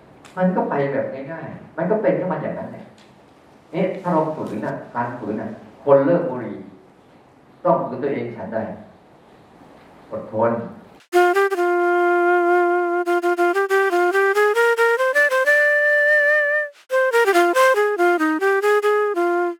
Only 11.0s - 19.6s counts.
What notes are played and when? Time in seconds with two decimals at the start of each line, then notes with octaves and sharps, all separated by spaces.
11.13 F4
11.34 G4
11.51 G4
11.56 F4
13.06 F4
13.22 F4
13.37 F4
13.54 G4
13.69 G4
13.91 F4
14.13 G4
14.35 G#4
14.55 A#4
14.77 A#4
14.98 C5
15.14 D5
15.30 C5
15.46 D5
16.91 C5
17.12 A#4
17.26 G4
17.34 F4
17.54 C5
17.75 G#4
17.98 F4
18.19 D#4
18.40 G4
18.62 G#4
18.83 G#4
19.15 F4